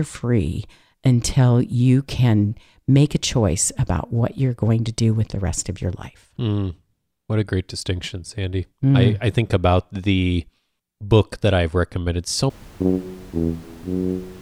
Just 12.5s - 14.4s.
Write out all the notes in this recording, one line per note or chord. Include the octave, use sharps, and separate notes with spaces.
F#2
E2
F#2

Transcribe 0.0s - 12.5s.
free until you can make a choice about what you're going to do with the rest of your life. Mm, what a great distinction, Sandy. Mm. I, I think about the book that I've recommended so